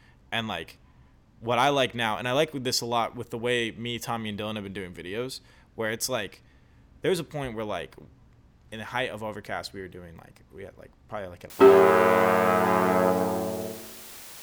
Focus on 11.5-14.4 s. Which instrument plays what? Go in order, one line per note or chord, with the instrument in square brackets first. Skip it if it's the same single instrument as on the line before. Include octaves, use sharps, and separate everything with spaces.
[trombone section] F#2 A2 [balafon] C#4 G4